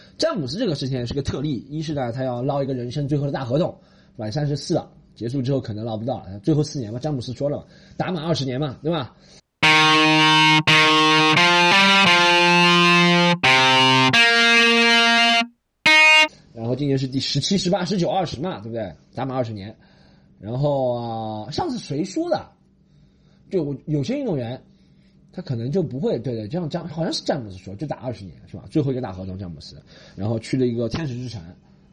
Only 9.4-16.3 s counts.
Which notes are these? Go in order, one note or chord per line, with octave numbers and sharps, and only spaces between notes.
D#3
D#3
F3
G3
F3
C3
A#3
D#4